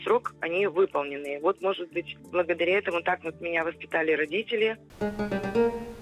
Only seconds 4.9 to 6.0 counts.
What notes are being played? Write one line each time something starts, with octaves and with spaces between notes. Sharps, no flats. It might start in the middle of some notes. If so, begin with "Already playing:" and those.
G#3
G#3
G3
G3
A#3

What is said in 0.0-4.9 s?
срок они выполнены. Вот, может быть, благодаря этому так вот меня воспитали родители.